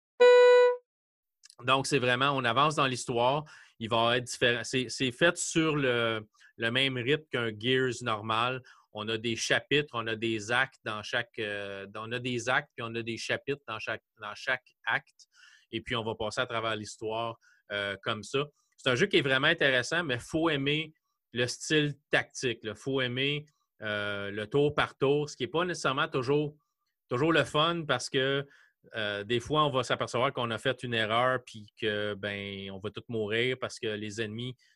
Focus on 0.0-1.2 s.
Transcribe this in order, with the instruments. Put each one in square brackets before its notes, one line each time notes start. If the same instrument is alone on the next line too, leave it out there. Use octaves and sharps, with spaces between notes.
[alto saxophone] B4